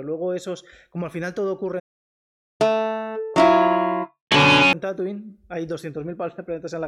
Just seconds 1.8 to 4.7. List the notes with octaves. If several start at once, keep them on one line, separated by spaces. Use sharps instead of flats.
A3
F#3 E4 F4
B2 D3 F#3 C#4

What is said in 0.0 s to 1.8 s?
luego esos, como al final todo ocurre